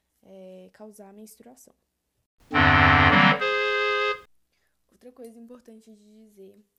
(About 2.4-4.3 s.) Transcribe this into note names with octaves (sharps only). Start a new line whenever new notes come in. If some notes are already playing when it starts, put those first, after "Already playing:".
E2 G2 D3 C4
D3 E3 F#3 G3 A#3 C4
G#4 C5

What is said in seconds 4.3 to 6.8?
Outra coisa importante de dizer